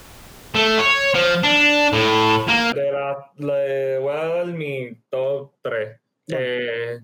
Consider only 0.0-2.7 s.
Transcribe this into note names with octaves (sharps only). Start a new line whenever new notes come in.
A3
C#5
F3
D4
A2
A#3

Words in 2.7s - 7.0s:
de la, le voy a dar mi top 3. Dale.